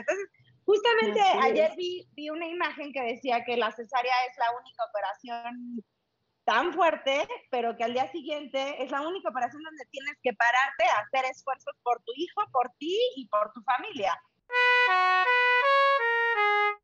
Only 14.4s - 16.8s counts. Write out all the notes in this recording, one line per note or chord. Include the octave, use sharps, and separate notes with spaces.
B4
F#4
B4
C#5
A#4
G#4